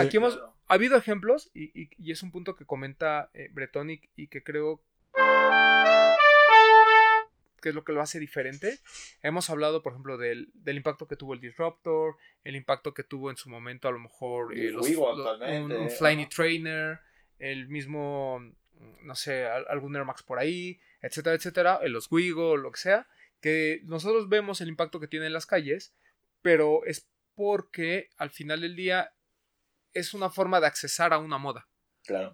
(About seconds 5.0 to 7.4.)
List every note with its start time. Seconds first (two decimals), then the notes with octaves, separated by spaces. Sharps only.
5.15 A3 D4 G4 C5
5.48 G5
5.83 E5
6.16 D5
6.49 A4
6.83 A4